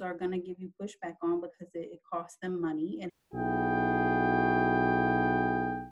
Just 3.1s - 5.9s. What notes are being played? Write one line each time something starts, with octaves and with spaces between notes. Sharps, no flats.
B1 E4 F#4 G#4 G5